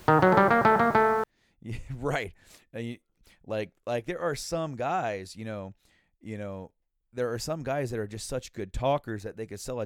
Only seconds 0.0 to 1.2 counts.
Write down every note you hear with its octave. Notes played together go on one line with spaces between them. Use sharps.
D#3
F#3
A3
G3
A#3
A3
A#3
A3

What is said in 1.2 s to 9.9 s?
Yeah, right. You- Like like there are some guys, you know, you know, there are some guys that are just such good talkers that they could sell a